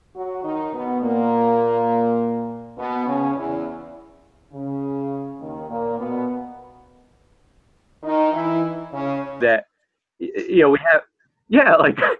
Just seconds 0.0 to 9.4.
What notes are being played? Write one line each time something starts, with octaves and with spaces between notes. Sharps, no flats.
F#3 F#4
D#3 D#4
B2 B3
A#2 A#3
B2 B3
C#3 C#4
E2 E3
C#3
D#2 D#3
A#2 A#3
B2 B3
D#3 D#4
E3 E4
C#3 C#4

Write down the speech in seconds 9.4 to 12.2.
that you know we have yeah like